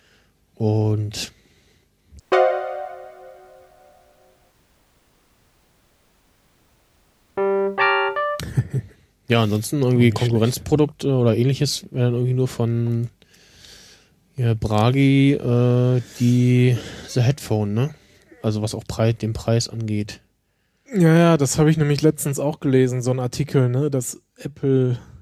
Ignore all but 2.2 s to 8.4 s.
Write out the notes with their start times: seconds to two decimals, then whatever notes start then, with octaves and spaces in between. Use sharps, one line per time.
2.32 F#4 C5 D5 D#5 F5 F#5
7.37 G3
7.78 G4 C#5 A5 A#5 D6 F6
8.16 D5